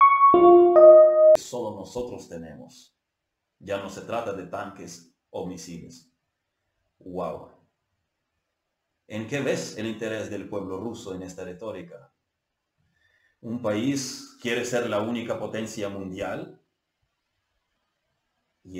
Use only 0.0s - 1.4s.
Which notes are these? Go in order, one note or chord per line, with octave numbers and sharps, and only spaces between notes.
C#6
F4
D#5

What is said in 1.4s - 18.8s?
solo nosotros tenemos. Ya no se trata de tanques o misiles. ¡Wow! ¿En qué ves el interés del pueblo ruso en esta retórica? ¿Un país quiere ser la única potencia mundial? Y